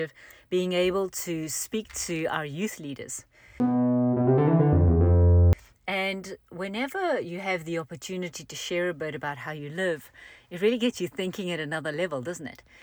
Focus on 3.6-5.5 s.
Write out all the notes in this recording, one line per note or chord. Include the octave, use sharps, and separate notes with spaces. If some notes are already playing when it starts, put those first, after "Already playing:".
Already playing: B2
B2
C3
D3
E3
D3
F2
E2
F2